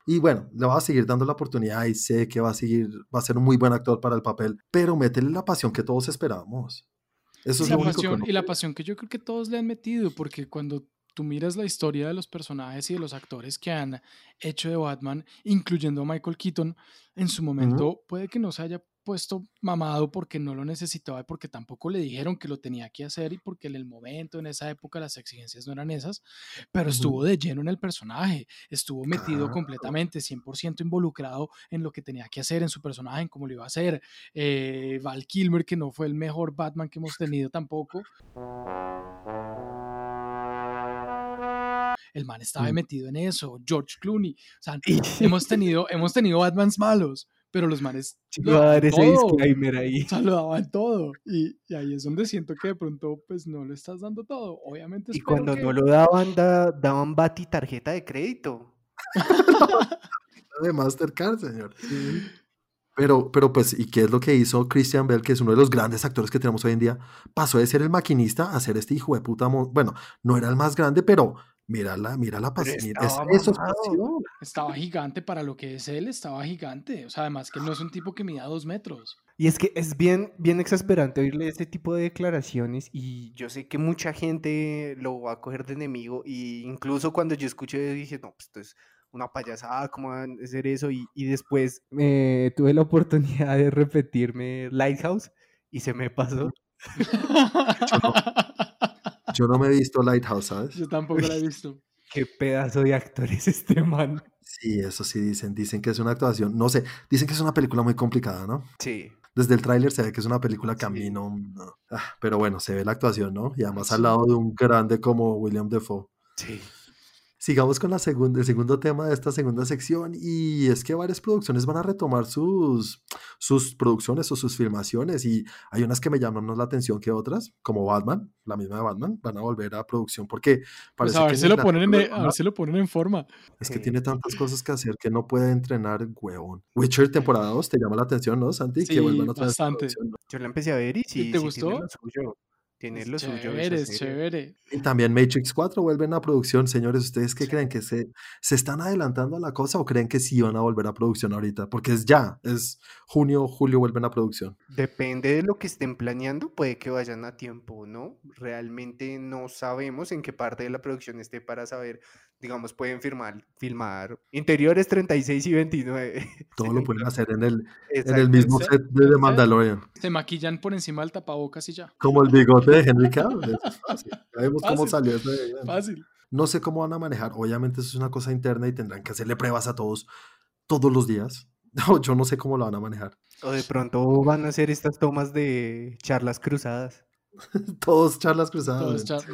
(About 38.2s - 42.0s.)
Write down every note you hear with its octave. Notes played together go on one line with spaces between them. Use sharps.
B2
F#2
A2
B2
B3
B3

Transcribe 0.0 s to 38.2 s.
Y bueno, le voy a seguir dando la oportunidad y sé que va a seguir, va a ser un muy buen actor para el papel, pero métele la pasión que todos esperábamos. Eso es la pasión, y la pasión que yo creo que todos le han metido, porque cuando tú miras la historia de los personajes y de los actores que han hecho de Batman, incluyendo a Michael Keaton, en su momento puede que no se haya puesto mamado porque no lo necesitaba y porque tampoco le dijeron que lo tenía que hacer y porque en el momento, en esa época, las exigencias no eran esas, pero estuvo de lleno en el personaje, estuvo metido completamente, 100% involucrado en lo que tenía que hacer en su personaje, en cómo lo iba a hacer. Eh, Val Kilmer, que no fue el mejor Batman que hemos tenido tampoco,